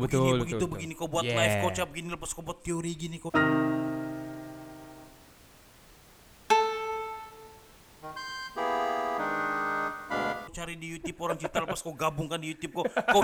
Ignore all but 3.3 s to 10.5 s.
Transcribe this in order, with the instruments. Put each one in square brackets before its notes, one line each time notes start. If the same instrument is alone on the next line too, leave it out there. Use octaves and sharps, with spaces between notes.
[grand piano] C3 D#3 D#6 F6 A#6
[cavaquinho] A4
[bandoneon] D#3
C6 G6
A#3 B3 E4 G4 G#4
D#3 G#3 D4 D#4
D2 B2 G#3 D4 F5 B5